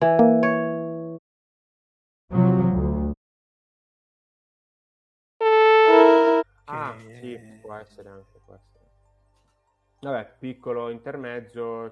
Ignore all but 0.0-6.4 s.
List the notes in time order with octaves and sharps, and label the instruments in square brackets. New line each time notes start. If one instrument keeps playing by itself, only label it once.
[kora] E3
[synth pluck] A#3
[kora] C#5
[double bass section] C3 F3 F#3
D2
[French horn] A4
[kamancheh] E4 A#4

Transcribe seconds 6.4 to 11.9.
Ah, sì, può essere anche, può essere. Vabbè, piccolo intermezzo,